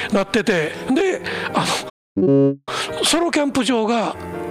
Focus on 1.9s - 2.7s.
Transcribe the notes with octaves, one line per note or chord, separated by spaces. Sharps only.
G2
F#3
C#3